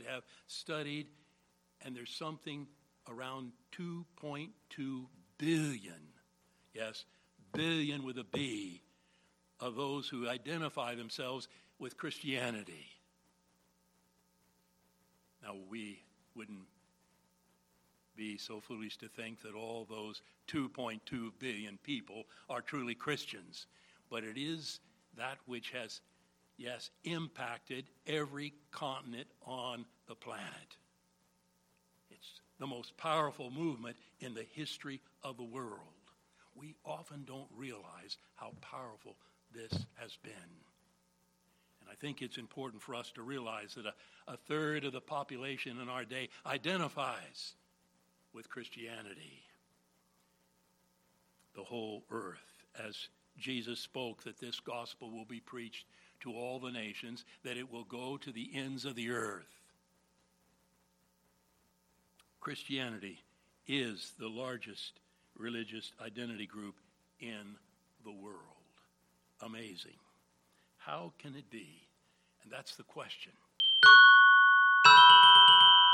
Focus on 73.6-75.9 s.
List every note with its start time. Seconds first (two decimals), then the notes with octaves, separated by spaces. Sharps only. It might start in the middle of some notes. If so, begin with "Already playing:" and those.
Already playing: G7
73.83 C#6 F#6
74.85 B5 E6 G6 E7
74.97 G7
75.10 F#7
75.23 G7
75.35 G7
75.48 F#7
75.61 G7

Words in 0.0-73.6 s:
have studied, and there's something around 2.2 billion, yes, billion with a B, of those who identify themselves with Christianity. Now, we wouldn't be so foolish to think that all those 2.2 billion people are truly Christians. But it is that which has, yes, impacted every continent on the planet. It's the most powerful movement in the history of the world. We often don't realize how powerful this has been. And I think it's important for us to realize that a, a third of the population in our day identifies with Christianity. The whole earth, as Jesus spoke that this gospel will be preached to all the nations, that it will go to the ends of the earth. Christianity is the largest religious identity group in the world. Amazing. How can it be? And that's the question.